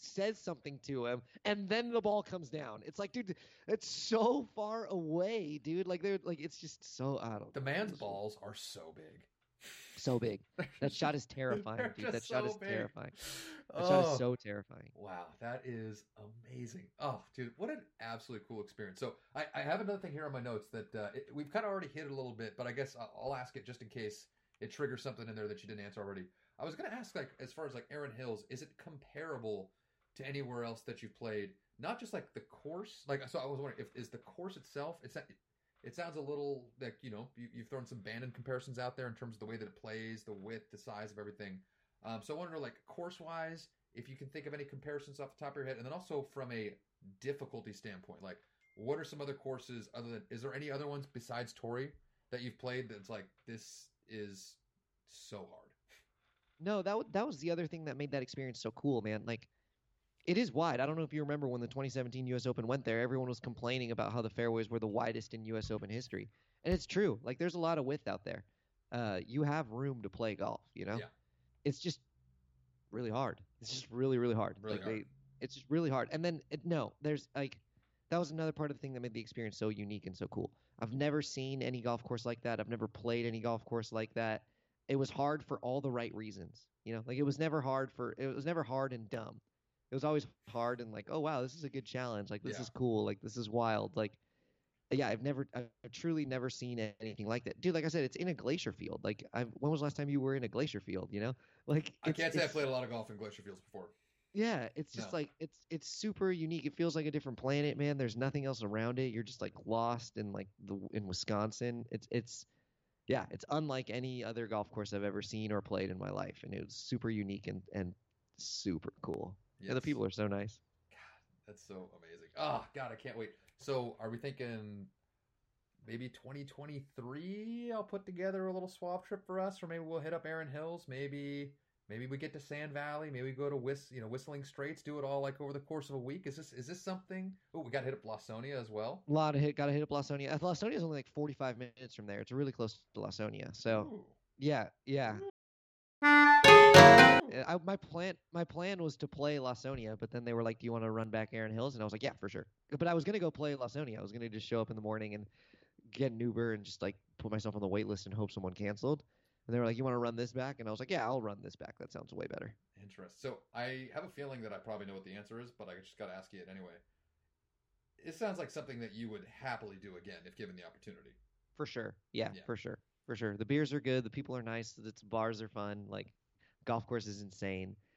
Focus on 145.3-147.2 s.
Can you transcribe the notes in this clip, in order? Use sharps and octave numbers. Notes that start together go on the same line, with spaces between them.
D4
A5
G#4 A4 C#5
F#3 A#3 E4 A#5
C4 B4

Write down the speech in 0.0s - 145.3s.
says something to him, and then the ball comes down. It's like, dude, it's so far away, dude. Like they're like it's just so I don't. The know. man's balls are so big. so big. That shot is terrifying, dude. That shot so is big. terrifying. That Oh, shot is so terrifying. wow, that is amazing. Oh, dude, what an absolutely cool experience. So I, I have another thing here on my notes that uh, it, we've kind of already hit a little bit, but I guess I'll, I'll ask it just in case it triggers something in there that you didn't answer already. I was going to ask, like, as far as like Erin Hills, is it comparable to anywhere else that you've played? Not just like the course, like so. I was wondering if is the course itself. It's it sounds a little like you know you, you've thrown some Bandon comparisons out there in terms of the way that it plays, the width, the size of everything. Um, so I wonder, like course wise, if you can think of any comparisons off the top of your head, and then also from a difficulty standpoint, like what are some other courses other than is there any other ones besides Torrey that you've played that's like this is so hard? No, that that was the other thing that made that experience so cool, man. Like It is wide. I don't know if you remember when the 2017 U.S. Open went there. Everyone was complaining about how the fairways were the widest in U.S. Open history, and it's true. Like there's a lot of width out there. Uh, you have room to play golf. You know, Yeah. it's just really hard. It's just really, really hard. Really like hard. they, it's just really hard. And then it, no, there's like that was another part of the thing that made the experience so unique and so cool. I've never seen any golf course like that. I've never played any golf course like that. It was hard for all the right reasons. You know, like it was never hard for it was never hard and dumb. It was always hard and like, oh wow, this is a good challenge. Like this Yeah. is cool. Like this is wild. Like yeah, I've never, I've truly never seen anything like that, dude. Like I said, it's in a glacier field. Like, I, when was the last time you were in a glacier field? You know, like I can't say I played a lot of golf in glacier fields before. Yeah, it's just No. like it's it's super unique. It feels like a different planet, man. There's nothing else around it. You're just like lost in like the in Wisconsin. It's it's yeah, it's unlike any other golf course I've ever seen or played in my life, and it was super unique and and super cool. Yeah, the people are so nice. God, That's so amazing. Oh God, I can't wait. So, are we thinking maybe 2023? I'll put together a little swap trip for us, or maybe we'll hit up Erin Hills. Maybe, maybe we get to Sand Valley. Maybe we go to Whist, you know, Whistling Straits. Do it all like over the course of a week. Is this is this something? Oh, we got to hit up Lawsonia as well. A lot of hit, got to hit up Lawsonia. Uh, Lawsonia is only like 45 minutes from there. It's really close to Lawsonia. So Ooh. yeah, yeah.